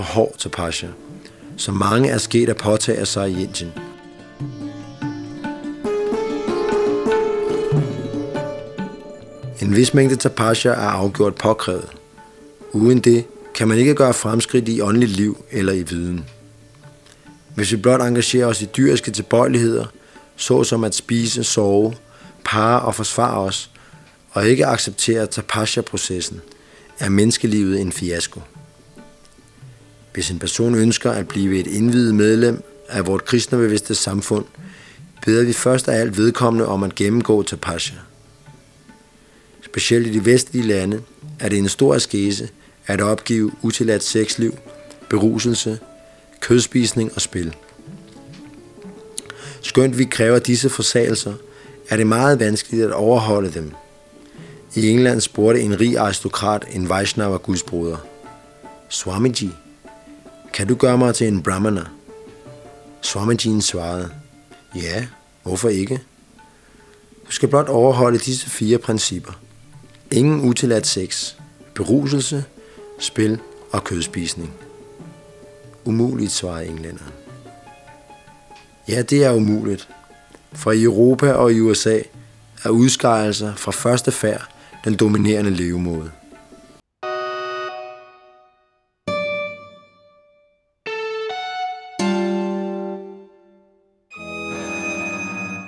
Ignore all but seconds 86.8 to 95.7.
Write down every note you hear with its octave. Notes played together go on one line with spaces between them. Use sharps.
F#4 D#5
D5
A4
F#5
G3 F4 A5
E2 G#3 D#6
G2 F#3 D5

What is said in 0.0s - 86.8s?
hård tapasya som mange er sket at påtage sig i Indien. En vis mængde tapasya er afgjort påkrævet. Uden det kan man ikke gøre fremskridt i åndeligt liv eller i viden. Hvis vi blot engagerer os i dyriske tilbøjeligheder, såsom at spise, sove, pare og forsvare os, og ikke accepterer tapasya-processen, er menneskelivet en fiasko. Hvis en person ønsker at blive et indvidet medlem af vort kristnebevidste samfund, beder vi først af alt vedkommende om at gennemgå tapasya. Specielt i de vestlige lande er det en stor askese at opgive utilladt sexliv, beruselse, kødspisning og spil. Skønt vi kræver disse forsagelser, er det meget vanskeligt at overholde dem. I England spurgte en rig aristokrat en Vaishnava gudsbruder. Swamiji, kan du gøre mig til en brahmana? Swamijin svarede, ja, hvorfor ikke? Du skal blot overholde disse fire principper. Ingen utilladt sex, beruselse, spil og kødspisning. Umuligt, svarede englænderen. Ja, det er umuligt, for i Europa og i USA er udskejelser fra første færd den dominerende levemåde.